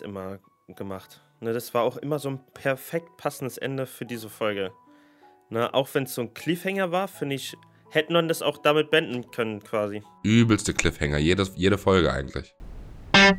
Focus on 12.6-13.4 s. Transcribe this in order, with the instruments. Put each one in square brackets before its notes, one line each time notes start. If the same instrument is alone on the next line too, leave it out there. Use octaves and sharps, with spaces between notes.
[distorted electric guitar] G3